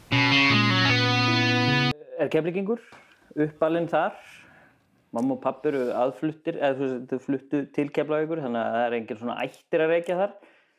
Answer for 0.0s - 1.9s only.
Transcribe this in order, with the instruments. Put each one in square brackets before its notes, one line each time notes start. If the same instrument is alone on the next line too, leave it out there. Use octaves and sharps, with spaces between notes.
[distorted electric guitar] B2 [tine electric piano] C#4
[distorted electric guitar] C#3
[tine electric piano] A#2 [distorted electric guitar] G#3
[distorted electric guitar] F#3
C#4
[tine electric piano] A#2 [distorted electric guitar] B3
[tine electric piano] E4
C#3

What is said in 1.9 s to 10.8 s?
er keflingingur, uppalinn þar, mamma og pappi eru aðfluttir, eða þú fluttu til keflavíkur, þannig að það er engin svona ættir að reykja þar,